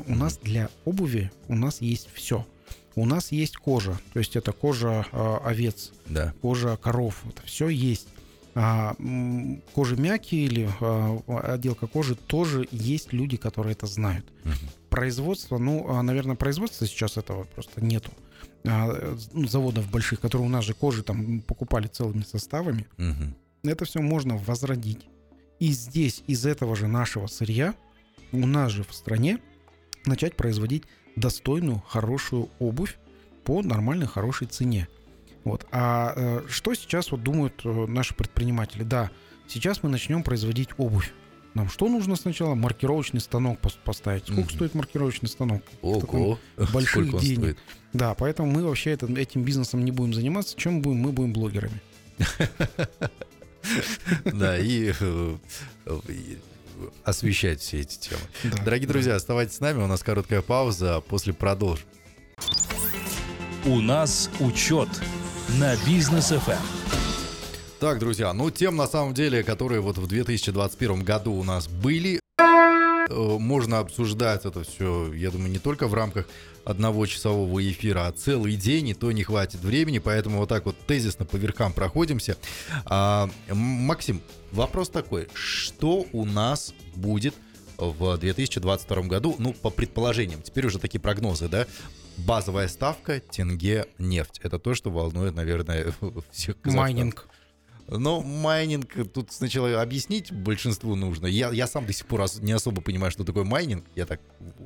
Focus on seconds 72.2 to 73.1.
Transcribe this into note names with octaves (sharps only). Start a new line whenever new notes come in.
E4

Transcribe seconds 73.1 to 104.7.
э, можно обсуждать это все, я думаю, не только в рамках одного часового эфира, а целый день, и то не хватит времени, поэтому вот так вот тезисно по верхам проходимся. А, Максим, вопрос такой, что у нас будет в 2022 году, ну, по предположениям, теперь уже такие прогнозы, да, базовая ставка тенге нефть. Это то, что волнует, наверное, всех казахстанцев. Майнинг. Ну, майнинг, тут сначала объяснить большинству нужно. Я, я сам до сих пор не особо понимаю, что такое майнинг, я так